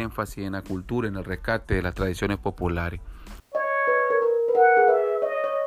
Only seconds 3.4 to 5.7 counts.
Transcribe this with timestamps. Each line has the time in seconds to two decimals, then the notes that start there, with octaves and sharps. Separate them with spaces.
3.54 C#5 D#5
3.87 B4
3.99 B4
4.10 A#4
4.22 A#4
4.48 B4
4.55 A#4 F#5
4.77 G#4
4.88 B4 E5
5.22 C#5 D#5
5.44 C#5